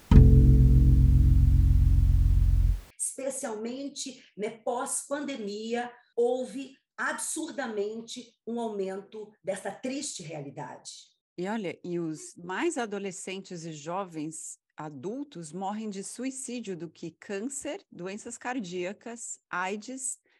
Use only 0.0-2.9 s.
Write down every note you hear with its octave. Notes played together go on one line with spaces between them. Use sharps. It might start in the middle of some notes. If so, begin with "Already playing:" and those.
F1 B1